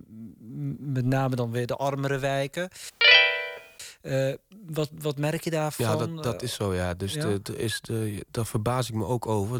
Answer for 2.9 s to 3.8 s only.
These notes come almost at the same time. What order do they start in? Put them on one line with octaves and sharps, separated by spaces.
A#4 D5 B4 E5 G5